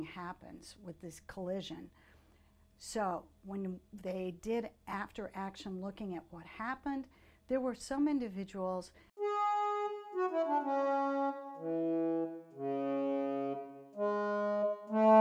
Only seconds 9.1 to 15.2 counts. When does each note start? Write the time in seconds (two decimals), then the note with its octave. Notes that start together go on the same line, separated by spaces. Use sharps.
9.20 G#4
10.15 F#4
10.31 E4
10.47 D4
10.63 C#4
11.57 E3
12.53 C#3
13.95 G#3
14.90 A3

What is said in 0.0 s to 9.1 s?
happens with this collision. So when they did after action looking at what happened, there were some individuals